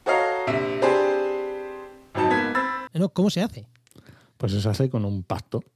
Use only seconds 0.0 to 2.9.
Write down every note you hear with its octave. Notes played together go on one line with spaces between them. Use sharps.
F#4 A4 C#5 D#5 F5 A#5
A#1 C3 E5 B6
C4 D4 G4 G#4 B4 C5
G#1 F2 F#3 D#4 A5
G#2 A#3 B3 G#6 B6
C4 B5 E6 A6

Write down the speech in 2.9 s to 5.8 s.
Enoch, ¿Cómo se hace? Pues se hace con un pacto.